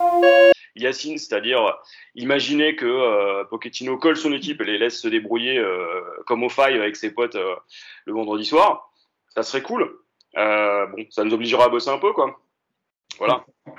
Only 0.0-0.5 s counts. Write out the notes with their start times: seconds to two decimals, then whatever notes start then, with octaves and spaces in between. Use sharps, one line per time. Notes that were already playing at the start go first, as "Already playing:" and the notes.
Already playing: F4
0.23 C#5